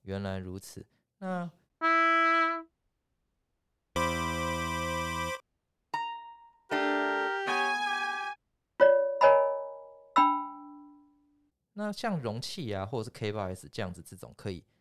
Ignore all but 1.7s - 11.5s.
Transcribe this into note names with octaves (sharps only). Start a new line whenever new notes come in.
E4
E2 C5 B5 D6
A#5
A3 D4 G4 A#4
B3 C#5 G#5
G4
F4 C#5 D5
A#4 C#5 D#5 G#5 A#5 B5
D4 G5 B5 E6